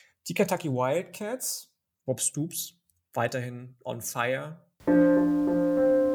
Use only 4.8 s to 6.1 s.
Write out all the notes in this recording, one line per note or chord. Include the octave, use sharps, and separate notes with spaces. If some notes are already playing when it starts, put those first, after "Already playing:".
F3 D4
F3
F3
C4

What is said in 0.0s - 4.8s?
die Kentucky Wildcats, Bob Stoops, weiterhin on fire.